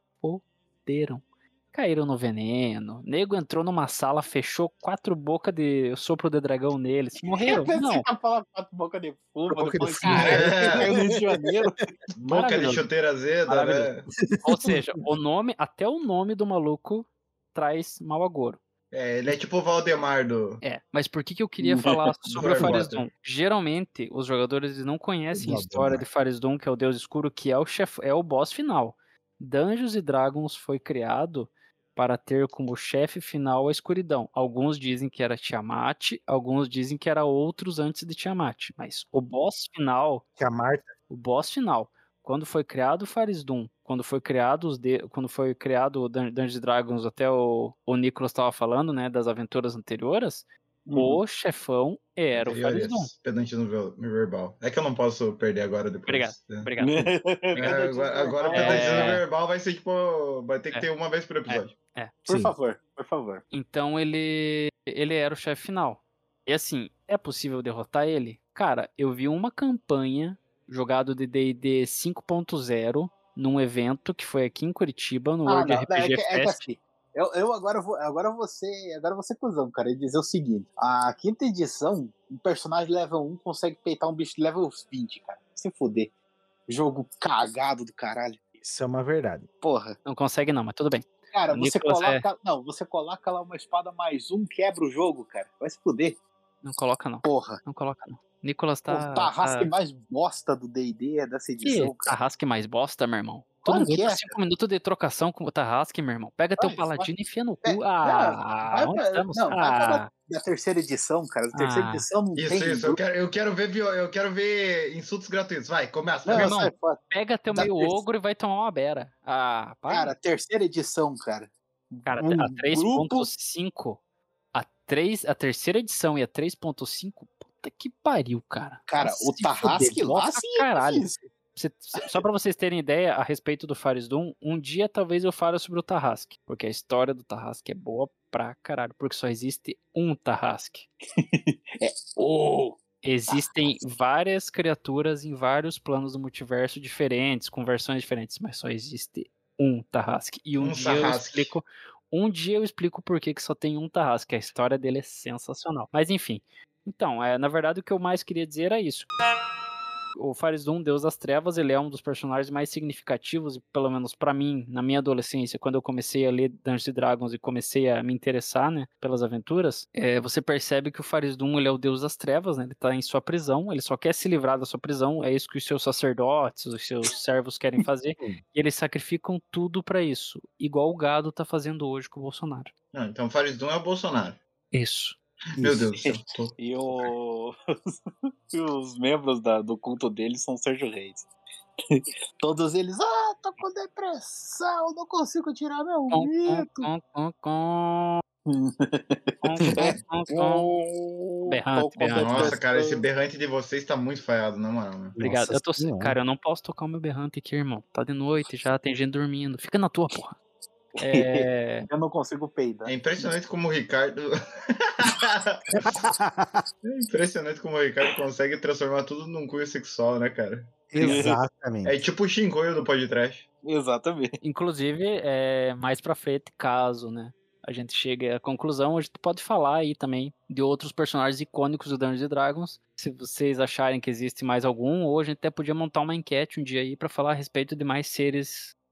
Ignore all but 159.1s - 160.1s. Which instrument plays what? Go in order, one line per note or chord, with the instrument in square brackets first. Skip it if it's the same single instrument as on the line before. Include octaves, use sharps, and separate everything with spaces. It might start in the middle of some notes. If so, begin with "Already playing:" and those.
Already playing: [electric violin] D#6
[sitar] A#3
[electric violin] E6